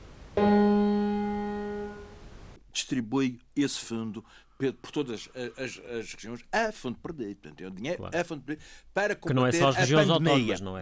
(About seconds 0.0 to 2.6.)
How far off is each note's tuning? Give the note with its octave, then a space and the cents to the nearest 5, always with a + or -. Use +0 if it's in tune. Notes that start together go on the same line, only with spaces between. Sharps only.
G#3 -15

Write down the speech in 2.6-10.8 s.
distribui esse fundo por todas as, as, regiões a fundo perdido. Portanto, é o dinheiro claro. a fundo perdido para combater que não é só as regiões autónomas, não é?